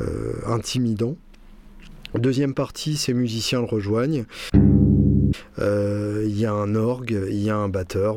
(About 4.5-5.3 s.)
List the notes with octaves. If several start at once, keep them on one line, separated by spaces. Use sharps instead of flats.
C#2 G2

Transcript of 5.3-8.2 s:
Euh, il y a un orgue, il y a un batteur.